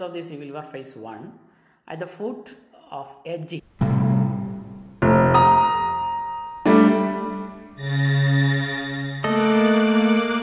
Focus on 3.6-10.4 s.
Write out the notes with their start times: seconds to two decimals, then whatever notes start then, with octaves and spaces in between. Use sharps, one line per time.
3.81 A2 C3 G3
5.02 F1 A3
5.34 A#5 D#6
6.65 G3 A3 D4
7.75 C#3 A6 A#6
9.24 A3 A#3 A4 D#5 D6 F#6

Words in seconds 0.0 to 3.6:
of the civil war phase 1 at the foot of edge